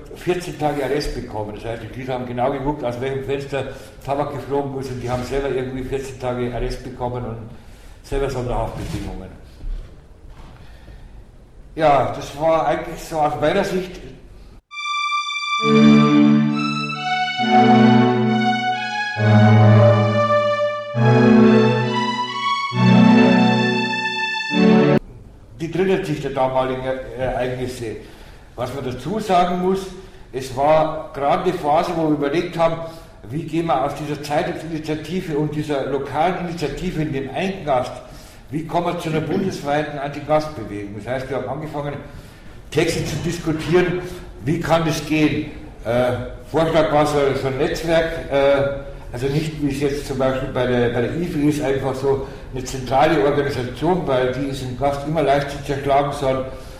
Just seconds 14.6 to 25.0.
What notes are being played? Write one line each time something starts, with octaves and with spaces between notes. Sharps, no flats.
D6
D3 A3
E6
F#5
B2 A3
F#5
G#5
A2 G#3 F#5
D5
B2 A3 G#5
A5
B5
C#6
B2 F#3 A3 A5
D3 F#3 A3